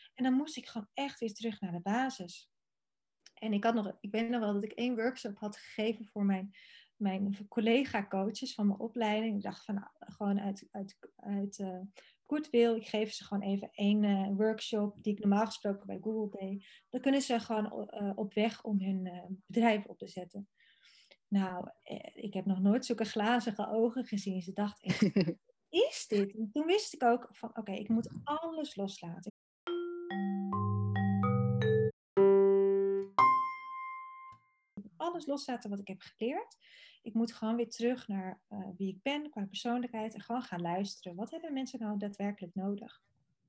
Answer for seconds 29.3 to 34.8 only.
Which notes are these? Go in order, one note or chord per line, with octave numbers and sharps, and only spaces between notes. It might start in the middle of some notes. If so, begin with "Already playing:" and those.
F4
G3
G#2
G3
B2
A4
G3
C6